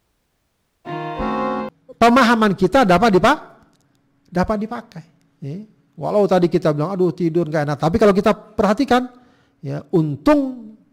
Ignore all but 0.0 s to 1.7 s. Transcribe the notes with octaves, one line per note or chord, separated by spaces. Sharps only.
D#3 F4
A3 C4 C#4 F#4 C5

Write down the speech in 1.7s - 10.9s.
pemahaman kita dapat dipak dapat dipakai. Ya. Walau tadi kita bilang, aduh tidur nggak enak. Tapi kalau kita perhatikan, ya untung